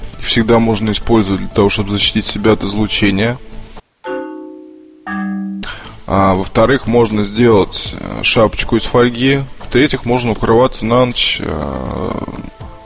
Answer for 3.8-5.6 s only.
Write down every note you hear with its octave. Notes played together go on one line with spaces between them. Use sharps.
C#4 D#4 F#4 C5 A5
D#2 G3 D#4 D6 G#6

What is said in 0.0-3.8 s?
Их всегда можно использовать для того, чтобы защитить себя от излучения.